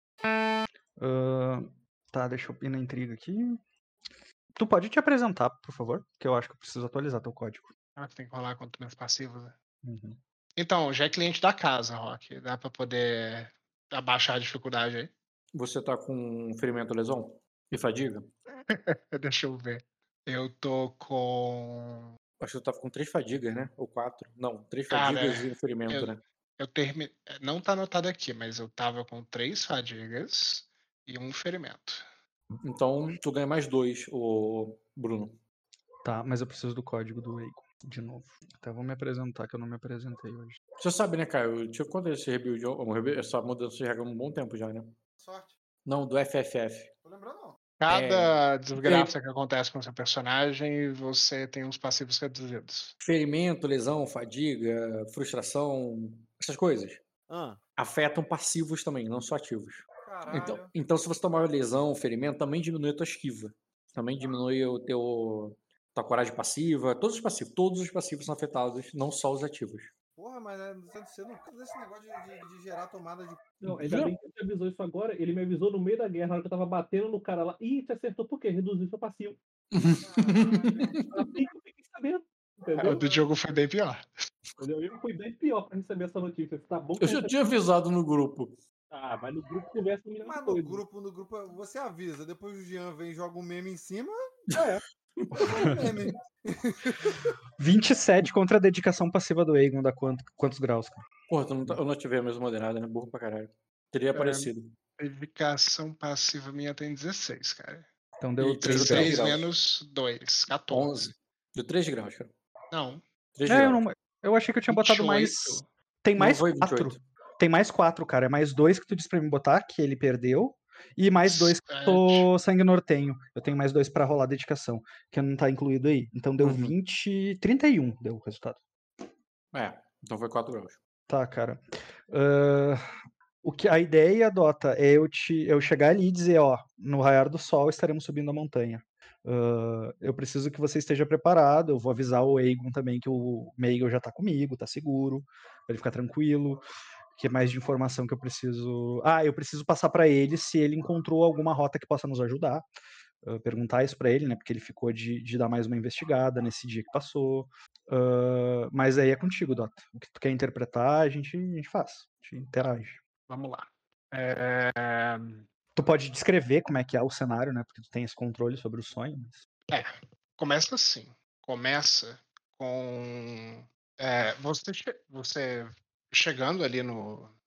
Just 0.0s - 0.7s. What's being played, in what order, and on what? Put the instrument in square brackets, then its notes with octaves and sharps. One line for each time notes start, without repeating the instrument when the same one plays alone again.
[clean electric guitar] A3 [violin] A4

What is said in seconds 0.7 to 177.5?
Ahn, Tá, deixa eu ir na intriga aqui. Tu pode te apresentar, por favor? Que eu acho que eu preciso atualizar teu código. Ah, tem que rolar quanto menos passivos, né? Uhum. Então, já é cliente da casa, Rock. Dá pra poder abaixar a dificuldade aí? Você tá com ferimento lesão? E fadiga? Deixa eu ver. Eu tô com. Acho que eu tava com três fadigas, né? Ou quatro. Não, três Cara, fadigas e um ferimento, eu- né? Eu termi... Não tá anotado aqui, mas eu tava com três fadigas e um ferimento. Então, tu ganha mais dois, o Bruno. Tá, mas eu preciso do código do Eiko, de novo. Então eu vou me apresentar, que eu não me apresentei hoje. Você sabe, né, Caio? Eu tinha quanto esse rebuild, essa mudança de regra há um bom tempo já, né? Sorte. Não, do FFF. Tô lembrando, não. Cada desgraça que acontece com seu personagem, você tem uns passivos reduzidos. Ferimento, lesão, fadiga, frustração, essas coisas. Ah, Afetam passivos também, não só ativos. caralho. Então, então, se você tomar uma lesão, ferimento, também diminui a tua esquiva. Também diminui o teu tua coragem passiva, todos os passivos, todos os passivos são afetados, não só os ativos. Porra, mas é, você não cansa desse negócio de, de- de gerar tomada de. Não, ainda Viu? bem que ele avisou isso agora. Ele me avisou no meio da guerra, na hora que eu tava batendo no cara lá. Ih, te acertou por quê? Reduziu seu passivo. Que eu fiquei sabendo. Entendeu? O do Diogo foi bem pior. Entendeu? Eu fui bem pior pra receber essa notícia. Tá bom Eu já tinha avisado no grupo. Ah, mas no grupo conversa Mas no coisa. grupo, no grupo, você avisa, depois o Jean vem e joga um meme em cima. É. joga um meme. 27 contra a dedicação passiva do Egon, dá quanto, quantos graus, cara? Porra, não tá- eu não ativei a mesma moderada, né? Burro pra caralho. Teria aparecido. Dedicação passiva minha tem 16, cara. Então deu E três 3 graus. 3 graus. menos 2, 14. 11. Deu 3 graus, cara. Não. 3 É, eu, não, eu achei que eu tinha botado 28. mais. Tem mais não foi 4. 28. Tem mais 4, cara. É mais 2 que tu disse pra mim botar, que ele perdeu. E mais 2 que eu tô sangue nortenho. Eu tenho mais 2 pra rolar dedicação, que não tá incluído aí. Então deu Uhum. 20. 31 deu o resultado. É, então foi 4 graus. Tá, cara. Ahn, o que a ideia, Dota, é eu te eu chegar ali e dizer, ó, no raiar do sol estaremos subindo a montanha. Ahn, eu preciso que você esteja preparado. Eu vou avisar o Aegon também que o Meigel já tá comigo, tá seguro, pra ele ficar tranquilo. Que mais de informação que eu preciso? Ah, eu preciso passar pra ele se ele encontrou alguma rota que possa nos ajudar. Ah, perguntar isso pra ele, né? Porque ele ficou de, de dar mais uma investigada nesse dia que passou. Ah, mas aí é contigo, Dota. O que tu quer interpretar, a gente, a gente faz. A gente interage. Vamos lá. É, Tu pode descrever como é que é o cenário, né? Porque tu tem esse controle sobre o sonho. Mas... começa assim. Começa com é, você, você chegando ali no.